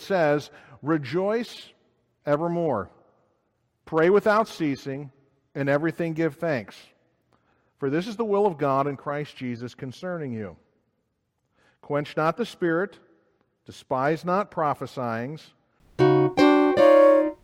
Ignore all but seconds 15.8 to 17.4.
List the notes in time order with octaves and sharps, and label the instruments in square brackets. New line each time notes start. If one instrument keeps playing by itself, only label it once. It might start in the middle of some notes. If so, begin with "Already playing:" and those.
[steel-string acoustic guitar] C#3 D#4 F#4
[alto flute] D4 [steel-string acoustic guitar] F#4 C5 G5
[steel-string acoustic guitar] D#4 F4 D5 [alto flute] C#5